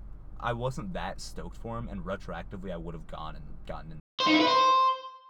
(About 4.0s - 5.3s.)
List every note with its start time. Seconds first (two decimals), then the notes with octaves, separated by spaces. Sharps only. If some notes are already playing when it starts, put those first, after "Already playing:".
4.20 C5
4.27 D#4
4.34 E4
4.41 B4
4.47 C5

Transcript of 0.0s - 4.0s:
I wasn't that stoked for him, and retroactively I would have gone and gotten in